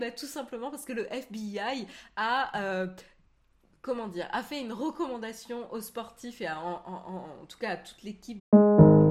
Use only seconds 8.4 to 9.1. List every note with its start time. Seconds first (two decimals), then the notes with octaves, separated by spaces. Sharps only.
8.53 G#3
8.78 G#1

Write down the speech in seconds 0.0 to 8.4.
Ben, Tout simplement parce que le FBI a comment dire, a fait une recommandation aux sportifs et en, tout cas à toute l'équipe